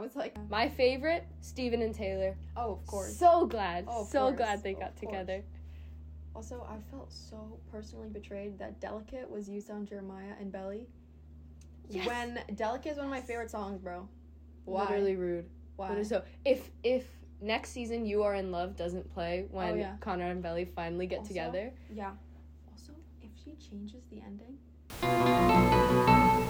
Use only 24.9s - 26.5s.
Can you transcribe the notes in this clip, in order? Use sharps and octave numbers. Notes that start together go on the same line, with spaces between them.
B2 F4
B2
F4
B1
A4
B1
B2 B4
B2
B1 A4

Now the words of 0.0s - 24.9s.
was like, My favorite, Steven and Taylor. "Oh, of course." So glad. Oh, Oh, of so course. glad they got together. Also, I felt so personally betrayed that "Delicate" was used on Jeremiah and Belly. Yes. When "Delicate" is one of my favorite songs, bro. Why? Literally rude. Why? So if if next season You Are in Love doesn't play when Oh, yeah. Conrad and Belly finally get Also, together, Yeah. Also, if she changes the ending,